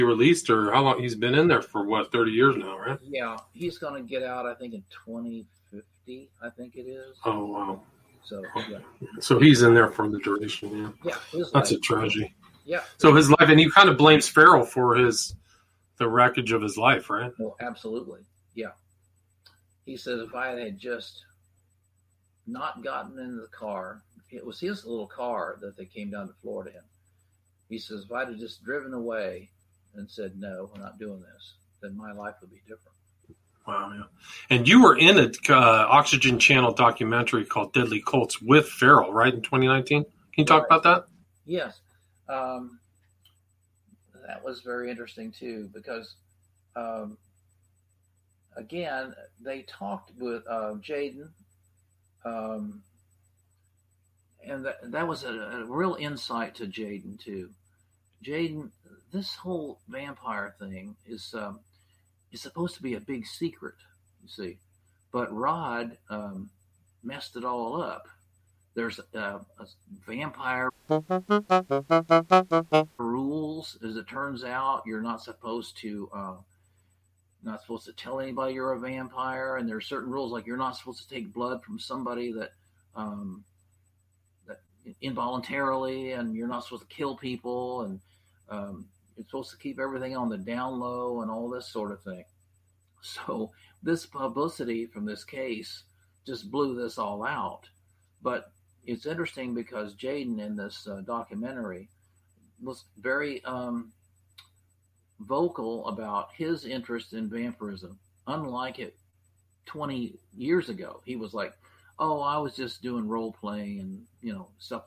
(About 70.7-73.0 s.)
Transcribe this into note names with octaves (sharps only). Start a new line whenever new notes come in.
D#3
F#3
G#3
F#3
C#3
E3
E3
F#3
E3
D#3